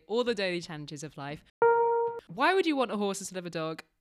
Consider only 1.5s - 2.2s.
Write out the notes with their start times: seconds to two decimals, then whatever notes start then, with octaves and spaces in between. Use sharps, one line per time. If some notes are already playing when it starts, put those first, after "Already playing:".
1.62 A#4